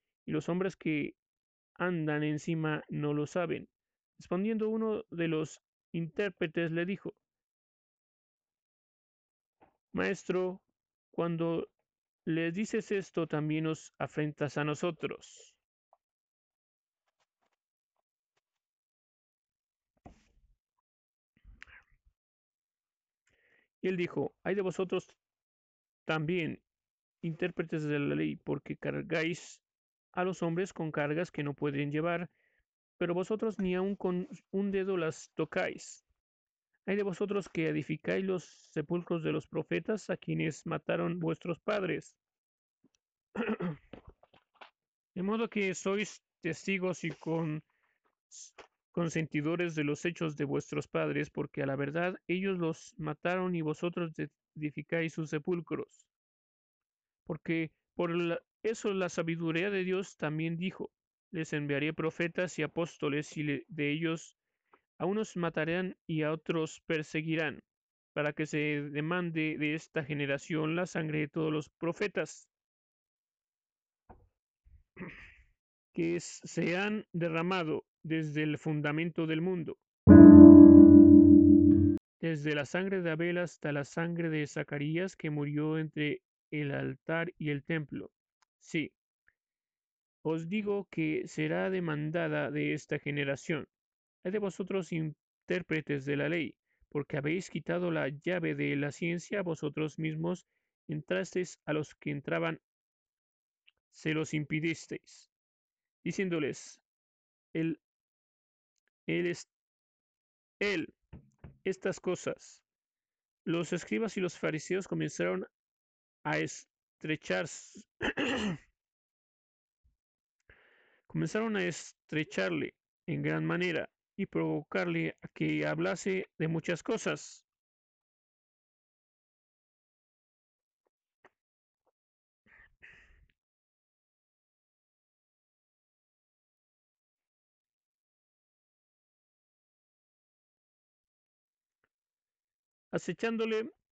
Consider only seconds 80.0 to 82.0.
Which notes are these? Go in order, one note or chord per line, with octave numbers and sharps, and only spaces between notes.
F#2 G#3 D4 E4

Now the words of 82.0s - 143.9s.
desde la sangre de Abel hasta la sangre de Zacarías que murió entre el altar y el templo. Sí, os digo que será demandada de esta generación. Hay de vosotros intérpretes de la ley, porque habéis quitado la llave de la ciencia, vosotros mismos entrasteis a los que entraban, se los impidisteis, diciéndoles, él, él es, él, estas cosas. Los escribas y los fariseos comenzaron a estrecharse comenzaron a estrecharle en gran manera y provocarle a que hablase de muchas cosas. Acechándole,